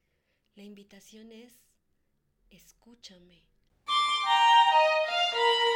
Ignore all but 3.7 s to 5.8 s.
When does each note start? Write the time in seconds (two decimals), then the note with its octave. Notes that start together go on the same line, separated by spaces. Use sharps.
3.88 C6 D6
4.25 G5 A#5
4.72 D#5
5.06 F5
5.35 A#4 B5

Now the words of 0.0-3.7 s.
La invitación es, escúchame,